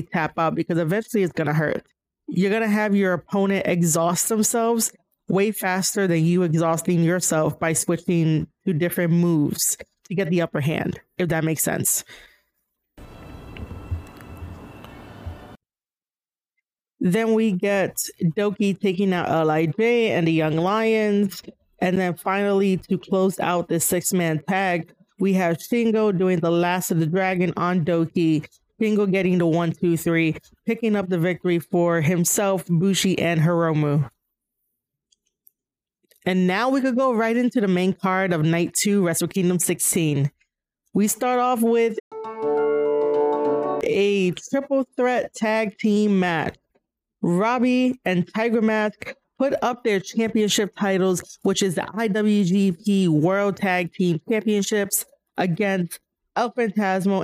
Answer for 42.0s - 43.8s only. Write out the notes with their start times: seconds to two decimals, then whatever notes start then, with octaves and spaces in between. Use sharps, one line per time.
42.12 A4
42.24 A3
42.42 D3
42.57 F5
42.85 B4
43.01 F3
43.14 D3
43.33 A3
43.45 C#3
43.63 F#4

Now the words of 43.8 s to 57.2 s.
a triple threat tag team match. Robbie and Tiger Mask put up their championship titles, which is the IWGP World Tag Team Championships against El Phantasmo